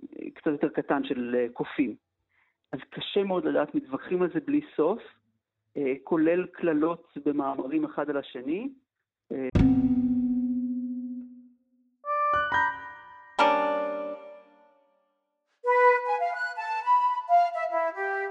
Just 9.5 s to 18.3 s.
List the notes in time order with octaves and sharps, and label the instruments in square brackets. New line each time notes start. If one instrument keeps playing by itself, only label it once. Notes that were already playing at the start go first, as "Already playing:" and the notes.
[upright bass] B3 C4
[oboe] D5
[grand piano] F#6
[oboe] A#5 [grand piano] B5 G6
[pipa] G3 A#3 C#4 D4
[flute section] B4
G#5
F5
F#6
A5
B5
F5
E5
E4
G4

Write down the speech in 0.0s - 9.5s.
קצת יותר קטן של קופים. אז קשה מאוד לדעת, מתווכחים על זה בלי סוף. כולל קללות במאמרים אחד על השני.